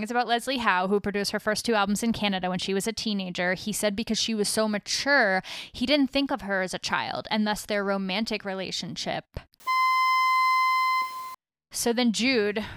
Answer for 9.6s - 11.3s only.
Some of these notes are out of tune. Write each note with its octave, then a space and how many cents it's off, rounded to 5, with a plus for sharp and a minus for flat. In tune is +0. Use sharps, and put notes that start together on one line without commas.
C6 -20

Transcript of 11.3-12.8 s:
So then Jude